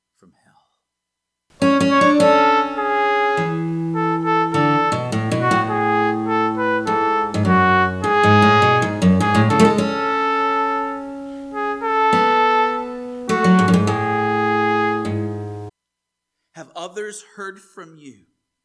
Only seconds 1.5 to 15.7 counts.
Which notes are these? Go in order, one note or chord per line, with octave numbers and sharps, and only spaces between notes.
C#4 C#5
C#4
C#5
D4
C#4 A4
G#4
E3
A4
A4
D3 A4
B2
A2
B2
F#4
A2
G#4
A4
B4
G#2 A4
G#2
F#2 F#4
G#2 G#4
G#2
A2
B2
G#2
F#2
G#2 G#4
A2
C#3 A4
A3
G#3
C#4 A4
G#4
A4
B3
A3 F#4
F#3
G#2
F#2
G#2
A2 G#4
G#2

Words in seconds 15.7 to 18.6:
Have others heard from you